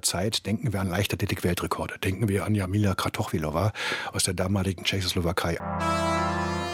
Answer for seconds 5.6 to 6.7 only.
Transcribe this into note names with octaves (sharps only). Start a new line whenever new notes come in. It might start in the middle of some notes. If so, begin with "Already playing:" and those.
Already playing: F2 E3 G3
E4
F4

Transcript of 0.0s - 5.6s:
Zeit. Denken wir an Leichtathletik-Weltrekorde. Denken wir an Jamila Kratochvilova aus der damaligen Tschechoslowakei,